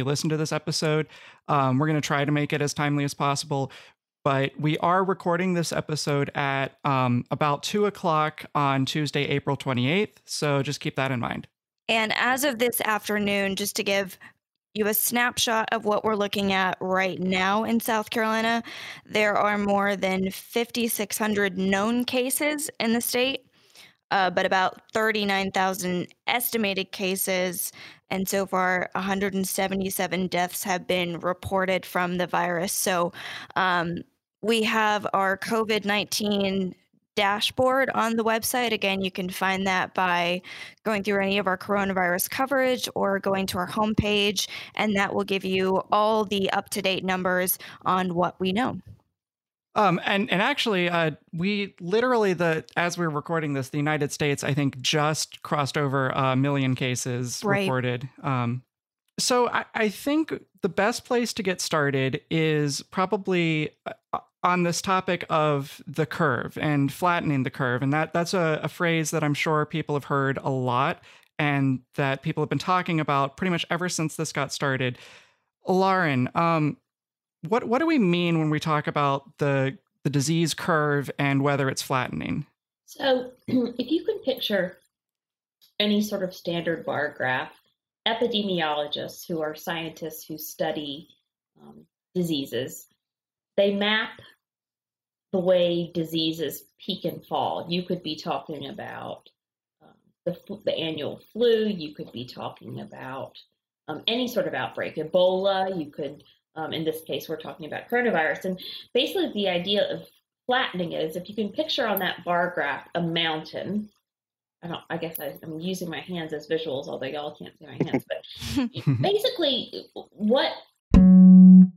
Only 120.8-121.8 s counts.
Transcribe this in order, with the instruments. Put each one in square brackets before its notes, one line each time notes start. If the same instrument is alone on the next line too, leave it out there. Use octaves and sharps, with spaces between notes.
[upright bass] F#3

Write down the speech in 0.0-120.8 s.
you listen to this episode. Um, we're going to try to make it as timely as possible, but we are recording this episode at um, about 2 o'clock on Tuesday, April 28th. So just keep that in mind. And as of this afternoon, just to give you a snapshot of what we're looking at right now in South Carolina. There are more than 5,600 known cases in the state, uh, but about 39,000 estimated cases. And so far, 177 deaths have been reported from the virus. So um, we have our COVID 19 dashboard on the website. Again, you can find that by going through any of our coronavirus coverage or going to our homepage, and that will give you all the up to date numbers on what we know. Um, and and actually, uh, we literally the as we are recording this, the United States I think just crossed over a million cases right. reported. Um, so I, I think the best place to get started is probably uh, on this topic of the curve and flattening the curve. And that that's a, a, phrase that I'm sure people have heard a lot and that people have been talking about pretty much ever since this got started. Lauren, um, what what do we mean when we talk about the the disease curve and whether it's flattening? So if you can picture any sort of standard bar graph, epidemiologists who are scientists who study um, diseases, they map the way diseases peak and fall. You could be talking about um, the, the annual flu, you could be talking about um, any sort of outbreak, Ebola, you could, um, in this case, we're talking about coronavirus. And basically, the idea of flattening it is if you can picture on that bar graph a mountain. I don't. I guess I, am using my hands as visuals, although y'all can't see my hands. But basically, what